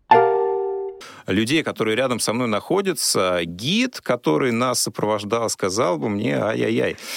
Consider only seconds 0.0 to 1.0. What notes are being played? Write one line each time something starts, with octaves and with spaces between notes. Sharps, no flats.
G4 A#4 C5 F5 F#5 A5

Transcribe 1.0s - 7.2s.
людей, которые рядом со мной находятся, гид, который нас сопровождал, сказал бы мне ай-яй-яй.